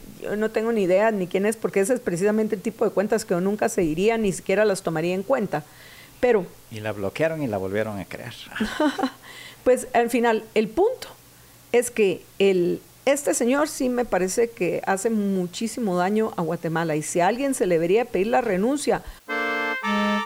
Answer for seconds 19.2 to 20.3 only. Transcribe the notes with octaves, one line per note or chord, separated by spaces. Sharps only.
A#3 D4 A4 C5
G#3 A4 A#5 D6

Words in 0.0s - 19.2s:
yo no tengo ni idea ni quién es porque ese es precisamente el tipo de cuentas que yo nunca seguiría ni siquiera las tomaría en cuenta. Pero... Y la bloquearon y la volvieron a crear. pues al final, el punto es que el, este señor sí me parece que hace muchísimo daño a Guatemala y si a alguien se le debería pedir la renuncia